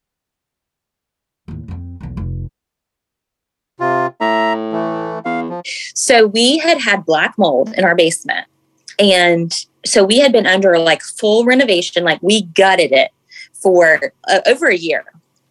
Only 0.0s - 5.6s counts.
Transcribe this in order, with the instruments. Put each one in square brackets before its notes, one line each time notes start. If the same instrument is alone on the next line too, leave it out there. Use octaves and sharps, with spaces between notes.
[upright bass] D#2 A2
F2 C4
B1 E2
F1
[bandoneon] C3 F4
[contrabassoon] A2 [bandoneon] E5 A#5
[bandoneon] E3 A3
[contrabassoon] E2 [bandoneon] F5
[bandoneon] F3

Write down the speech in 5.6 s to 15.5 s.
So we had had black mold in our basement. And so we had been under like full renovation, like we gutted it for uh, over a year.